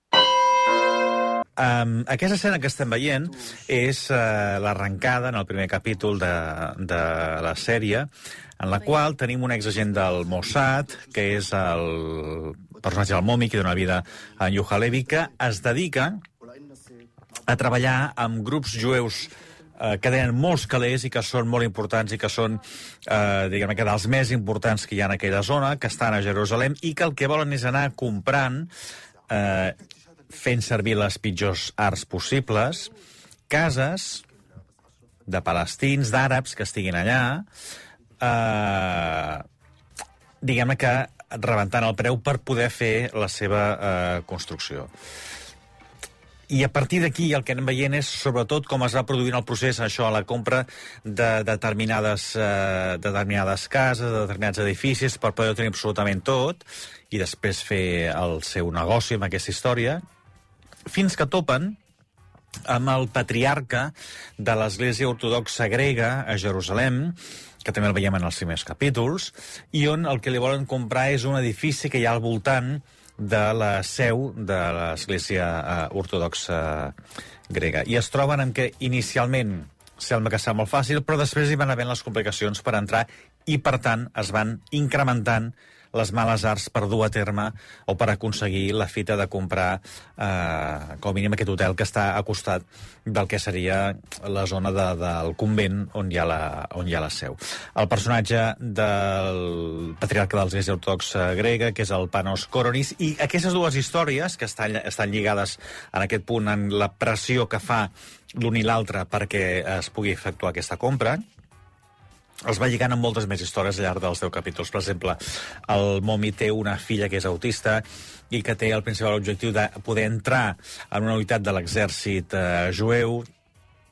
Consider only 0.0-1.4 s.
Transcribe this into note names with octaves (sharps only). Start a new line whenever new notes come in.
C5 B5
A#2 F4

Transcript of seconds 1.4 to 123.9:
Um, aquesta escena que estem veient és uh, l'arrencada en el primer capítol de, de la sèrie, en la qual tenim un exagent del Mossad, que és el personatge del Momi, que dona vida a en Yuhalevi, que es dedica a treballar amb grups jueus eh, que tenen molts calés i que són molt importants i que són, eh, diguem que dels més importants que hi ha en aquella zona, que estan a Jerusalem i que el que volen és anar comprant eh, fent servir les pitjors arts possibles cases de palestins, d'àrabs que estiguin allà eh, diguem-ne que rebentant el preu per poder fer la seva eh, construcció i a partir d'aquí el que anem veient és sobretot com es va produint el procés això a la compra de determinades, eh, determinades cases, de determinats edificis per poder tenir absolutament tot i després fer el seu negoci amb aquesta història fins que topen amb el patriarca de l'Església Ortodoxa Grega a Jerusalem, que també el veiem en els primers capítols, i on el que li volen comprar és un edifici que hi ha al voltant de la seu de l'Església eh, Ortodoxa Grega. I es troben amb que inicialment sembla que serà molt fàcil, però després hi van havent les complicacions per entrar i, per tant, es van incrementant les males arts per dur a terme o per aconseguir la fita de comprar eh, com a mínim aquest hotel que està a costat del que seria la zona de, del convent on hi, ha la, on hi ha la seu. El personatge del patriarca de l'Església Ortodoxa grega, que és el Panos Koronis, i aquestes dues històries, que estan, estan lligades en aquest punt en la pressió que fa l'un i l'altre perquè es pugui efectuar aquesta compra, els va lligant amb moltes més històries al llarg dels 10 capítols. Per exemple, el Momi té una filla que és autista i que té el principal objectiu de poder entrar en una unitat de l'exèrcit eh, jueu